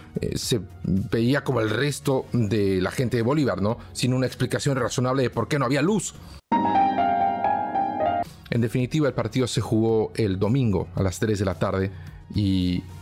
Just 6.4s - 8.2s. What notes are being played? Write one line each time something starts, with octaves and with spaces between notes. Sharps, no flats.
G#2 G3 C4 D#4 A#5
G#5
G5
F5
G5
G#5
G5
D#5
F5